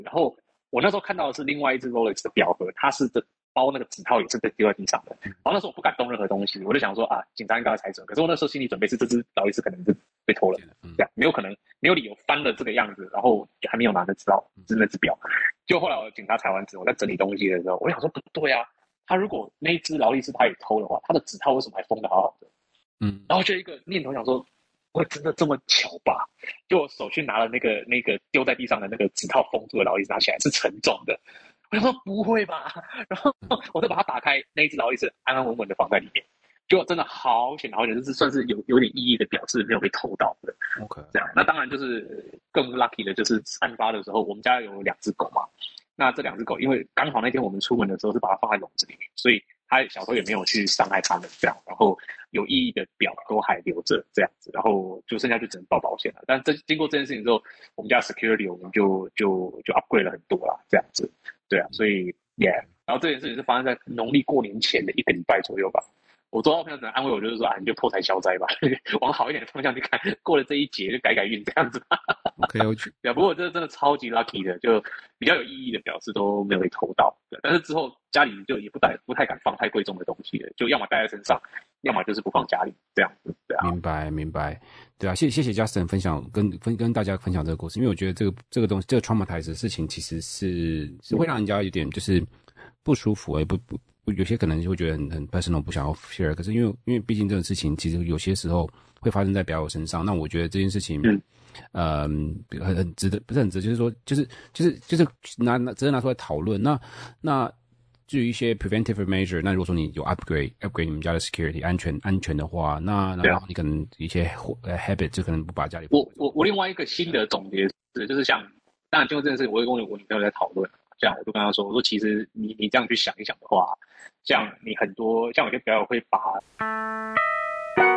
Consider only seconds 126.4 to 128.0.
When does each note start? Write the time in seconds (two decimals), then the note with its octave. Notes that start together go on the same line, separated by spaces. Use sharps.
126.61 A3
127.17 D#5 E5
127.77 B3 F#4 A#4 F#5